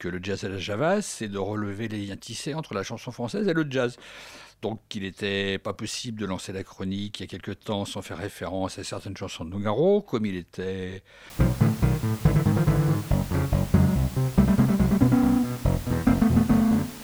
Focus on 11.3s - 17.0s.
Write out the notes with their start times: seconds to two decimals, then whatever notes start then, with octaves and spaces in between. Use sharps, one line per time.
11.39 B1 D#3 F3
11.60 A2 D3 E3
11.82 B1 D#3
12.03 A2
12.25 G#1 D3 E3
12.35 D3 E3
12.45 G#2 D#3
12.56 D#3 F3
12.67 G#1 D3 E3
12.88 G#2
13.10 F#1
13.31 F2 C#3
13.52 F#1
13.74 F2 C#3 F#3 G#3
13.95 C2
14.16 C3
14.38 C2 G3 A3
14.48 G3 A3
14.58 C3 G#3 A#3
14.69 G3 A3
14.79 C2 F#3 G#3
14.91 G3 A3
15.01 B2 B3 C#4
15.12 B3 C#4
15.22 C2
15.44 B2
15.65 F1
15.87 E2 B2
16.07 F1 A#3 C4
16.21 A3 B3
16.29 E2 B2
16.36 A3 B3
16.49 F#1 A3 B3
16.71 F#2 D3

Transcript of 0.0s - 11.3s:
Le jazz et la Java, c'est de relever les liens tissés entre la chanson française et le jazz. Donc, il n'était pas possible de lancer la chronique il y a quelque temps sans faire référence à certaines chansons de Nougaro, comme il était